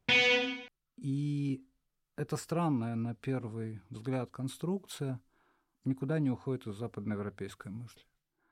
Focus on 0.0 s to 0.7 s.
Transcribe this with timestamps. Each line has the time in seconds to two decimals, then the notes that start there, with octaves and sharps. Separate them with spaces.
0.09 B3